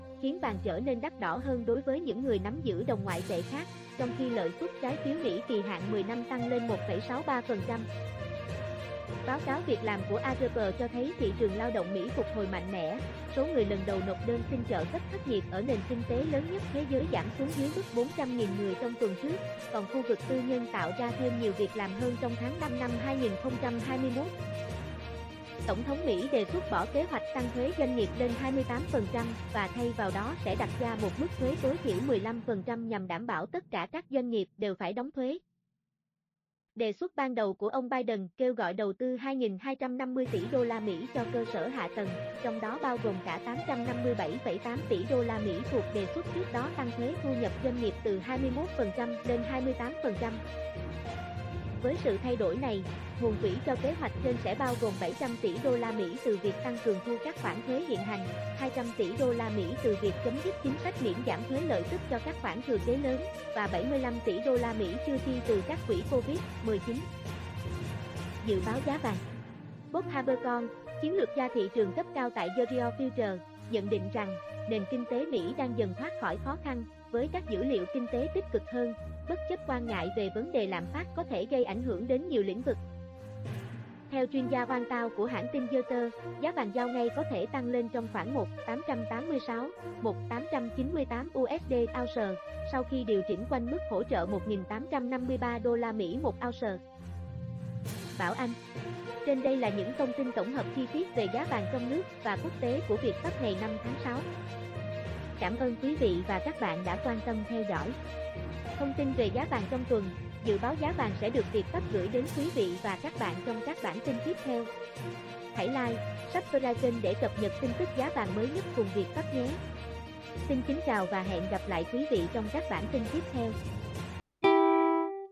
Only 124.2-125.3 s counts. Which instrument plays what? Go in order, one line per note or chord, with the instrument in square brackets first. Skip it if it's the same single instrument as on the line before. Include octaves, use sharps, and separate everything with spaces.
[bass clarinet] E4 [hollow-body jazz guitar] G4